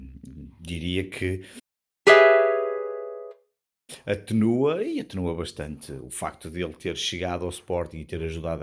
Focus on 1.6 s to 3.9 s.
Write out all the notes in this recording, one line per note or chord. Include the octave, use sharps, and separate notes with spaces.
G4 G#4 B4 C#5 D#5 E5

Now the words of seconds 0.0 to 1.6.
diria que